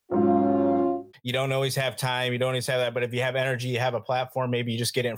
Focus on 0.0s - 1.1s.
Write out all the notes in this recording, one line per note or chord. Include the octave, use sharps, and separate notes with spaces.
B1 G#2 C#4 F4